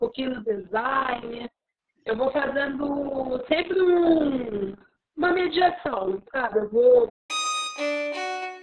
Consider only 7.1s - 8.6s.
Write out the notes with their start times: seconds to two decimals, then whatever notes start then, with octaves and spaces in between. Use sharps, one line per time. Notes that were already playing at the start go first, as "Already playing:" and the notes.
7.30 D#6
7.77 D4
8.14 F#4